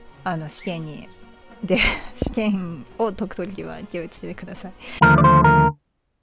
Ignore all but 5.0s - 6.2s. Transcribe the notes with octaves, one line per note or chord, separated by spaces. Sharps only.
D#2 D3 F3 A3 A#4
D5
C5
A#4